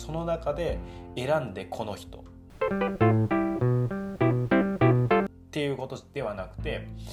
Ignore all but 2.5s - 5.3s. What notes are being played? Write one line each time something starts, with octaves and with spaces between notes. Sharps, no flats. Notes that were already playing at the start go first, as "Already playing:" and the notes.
A4 C5
G3
G4 B4
A2 F4 A4
G3 E4 G4
B2
G3
B2 E4 G4
G3 C4 E4
B2 E4 G4
G3 F4 A4